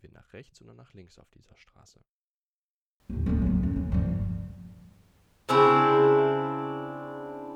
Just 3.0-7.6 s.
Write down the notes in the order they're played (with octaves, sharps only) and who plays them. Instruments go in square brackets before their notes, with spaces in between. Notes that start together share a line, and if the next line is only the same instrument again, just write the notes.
[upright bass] D#2 A2
G#3 B3
F#3 B3
F#2
E3
G2 F3
[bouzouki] C#3 C4 D4 E4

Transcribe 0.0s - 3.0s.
wir nach rechts oder nach links auf dieser Straße?